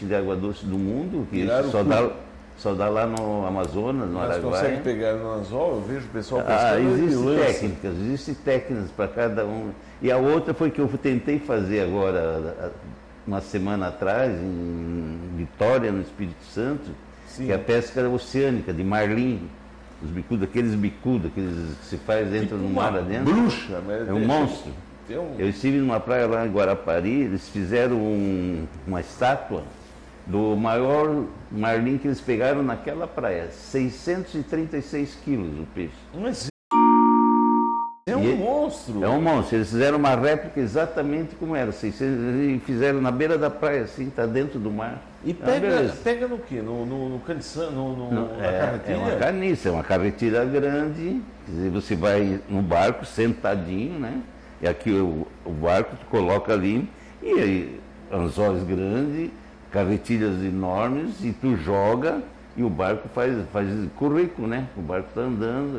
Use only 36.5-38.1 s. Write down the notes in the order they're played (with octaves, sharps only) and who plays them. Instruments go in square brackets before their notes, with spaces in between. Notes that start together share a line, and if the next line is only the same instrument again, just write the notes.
[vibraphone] A#3 D4 F4 A#5 D6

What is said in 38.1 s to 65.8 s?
é um e monstro! É um monstro. Eles fizeram uma réplica exatamente como era. 600, e fizeram na beira da praia, assim, está dentro do mar. E é pega, pega no quê? No, no, no canição, no, no, Não, na é, É uma carniça, é uma carretilha grande. Quer dizer, você vai no barco sentadinho, né? E aqui o, o barco tu coloca ali, e aí anzóis grandes, carretilhas enormes, e tu joga e o barco faz, faz currículo, né? O barco está andando,